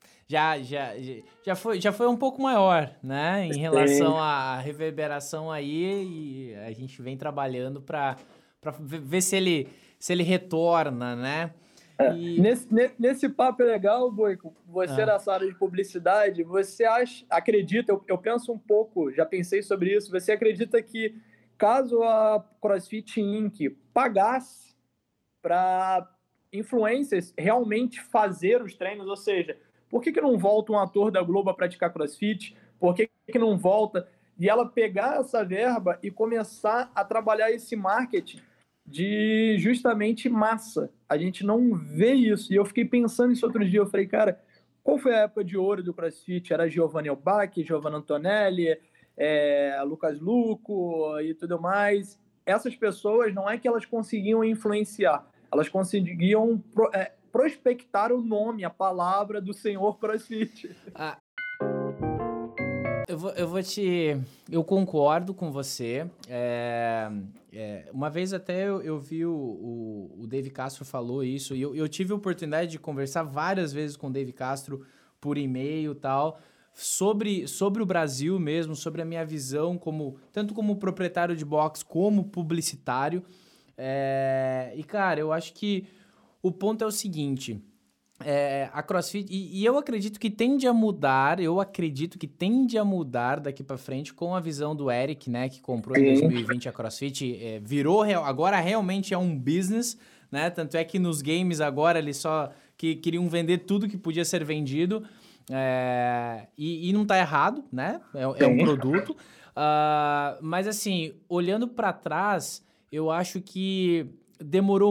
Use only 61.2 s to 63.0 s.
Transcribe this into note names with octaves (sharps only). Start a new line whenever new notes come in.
F#6 C7
C#3 G#3 F4 G4 C5
G#1 D2 A#2 D#3 G5
A#3 F4 A4
G2 C3 B3 C#5 C7
G1 A#2 C#5 D5 E5 C#7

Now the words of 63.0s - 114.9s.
eu, vou, eu vou te. Eu concordo com você. É, é, uma vez até eu, eu vi o, o, o Dave Castro falou isso, e eu, eu tive a oportunidade de conversar várias vezes com o Dave Castro por e-mail e tal. Sobre, sobre o Brasil mesmo, sobre a minha visão, como tanto como proprietário de box como publicitário. É, e, cara, eu acho que o ponto é o seguinte: é, a CrossFit, e, e, eu acredito que tende a mudar, eu acredito que tende a mudar daqui para frente com a visão do Eric, né, que comprou em 2020 a CrossFit, é, virou, agora realmente é um business, né, tanto é que nos games agora eles só que, queriam vender tudo que podia ser vendido, é, e, e, não tá errado, né, é, é um produto, uh, mas assim, olhando para trás, eu acho que demorou